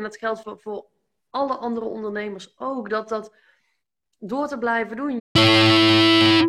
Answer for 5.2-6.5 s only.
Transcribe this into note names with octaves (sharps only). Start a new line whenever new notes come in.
E4 C#5